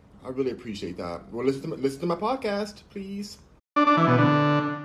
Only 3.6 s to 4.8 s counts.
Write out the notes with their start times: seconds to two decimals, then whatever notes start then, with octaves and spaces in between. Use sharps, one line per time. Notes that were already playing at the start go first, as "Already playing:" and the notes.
3.76 D4
3.87 D4
3.97 E3
4.08 B2
4.18 D3